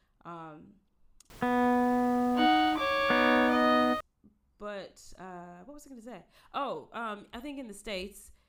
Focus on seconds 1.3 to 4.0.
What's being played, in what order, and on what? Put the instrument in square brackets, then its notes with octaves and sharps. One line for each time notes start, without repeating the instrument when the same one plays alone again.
[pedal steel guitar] B3
[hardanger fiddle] D#4 F#5
C#5 D6
[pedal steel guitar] B3 D#4
[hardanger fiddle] D#5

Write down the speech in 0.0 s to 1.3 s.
Um,